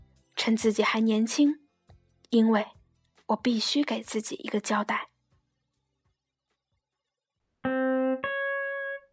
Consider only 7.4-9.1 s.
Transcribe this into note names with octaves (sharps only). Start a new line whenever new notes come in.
C4
C#5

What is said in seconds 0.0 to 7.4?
趁自己还年轻，因为我必须给自己一个交代，